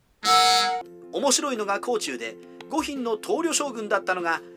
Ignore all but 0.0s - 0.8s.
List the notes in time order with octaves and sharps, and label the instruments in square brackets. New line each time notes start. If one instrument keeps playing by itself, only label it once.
[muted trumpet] G#3 [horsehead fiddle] A#4 F#5 [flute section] E6